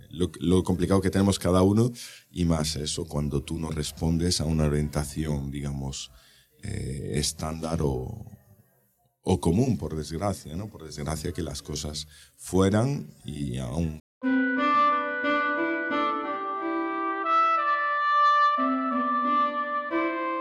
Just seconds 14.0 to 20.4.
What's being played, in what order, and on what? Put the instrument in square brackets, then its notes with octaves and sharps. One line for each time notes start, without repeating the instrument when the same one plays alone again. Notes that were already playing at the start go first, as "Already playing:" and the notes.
[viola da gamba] C4 [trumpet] B4
[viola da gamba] D4 [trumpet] D5
[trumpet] B4
[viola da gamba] D4
[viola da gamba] E4 [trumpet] B4
[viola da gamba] D4 [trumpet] A4
[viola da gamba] D4 [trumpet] G4
[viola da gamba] E4
[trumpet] E5
D5
[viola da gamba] C4 [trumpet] E5
[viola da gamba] B3 [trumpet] D5
[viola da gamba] D4
[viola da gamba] E4 [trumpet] C5